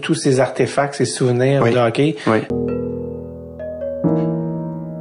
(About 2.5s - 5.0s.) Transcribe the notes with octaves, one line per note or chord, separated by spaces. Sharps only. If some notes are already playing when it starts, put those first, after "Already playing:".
Already playing: E2 B2 G#3 A#4
B4
D#5
C#5
E3 A#3 D#4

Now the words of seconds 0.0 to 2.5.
tous ses artefacts, ses souvenirs de hockey, oui.